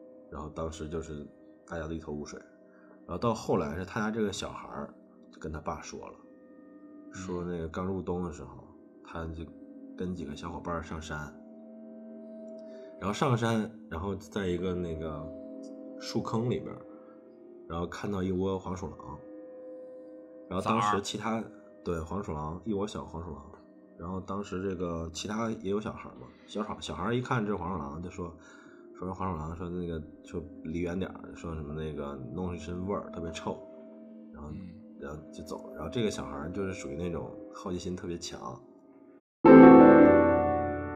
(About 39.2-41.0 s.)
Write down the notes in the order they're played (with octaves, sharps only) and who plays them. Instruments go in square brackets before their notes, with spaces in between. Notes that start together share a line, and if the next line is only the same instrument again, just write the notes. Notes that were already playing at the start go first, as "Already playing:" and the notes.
[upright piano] E3 A3 C4 G4 [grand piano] A4
[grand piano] F#4
D4
D4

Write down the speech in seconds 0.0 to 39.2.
然后当时就是大家都一头雾水。然后到后来是他家这个小孩儿就跟他爸说了，说那个刚入冬的时候，他就跟几个小伙伴上山，然后上山，然后在一个那个树坑里边，然后看到一窝黄鼠狼，然后当时其他对黄鼠狼一窝小黄鼠狼，然后当时这个其他也有小孩嘛，小孩小孩一看这黄鼠狼，就说说是黄鼠狼，说那个说离远点儿，说什么那个弄一身味儿特别臭，然后嗯然后就走了。然后这个小孩儿就是属于那种好奇心特别强，